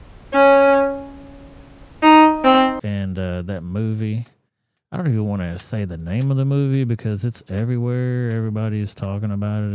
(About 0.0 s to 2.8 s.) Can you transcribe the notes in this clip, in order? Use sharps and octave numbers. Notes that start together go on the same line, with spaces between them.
C#4
D#4
C4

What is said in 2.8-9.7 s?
And uh, that movie, I don't even want to say the name of the movie because it's everywhere. Everybody's talking about it.